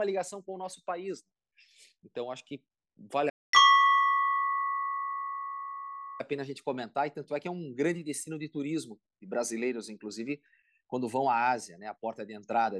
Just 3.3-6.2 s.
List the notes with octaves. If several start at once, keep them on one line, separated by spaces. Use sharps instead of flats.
C#6 D6 B6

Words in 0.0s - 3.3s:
ligação com o nosso país. Né? Então acho que vale